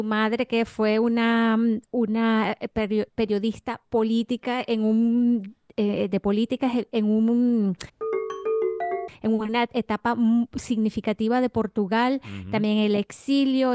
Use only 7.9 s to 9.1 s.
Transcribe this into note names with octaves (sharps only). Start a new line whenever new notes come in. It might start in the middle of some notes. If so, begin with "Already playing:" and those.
A4
G4
C#6
A4
F#4
F5
G4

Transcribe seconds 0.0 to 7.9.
madre que fue una, una periodista política en un eh, de políticas en, un,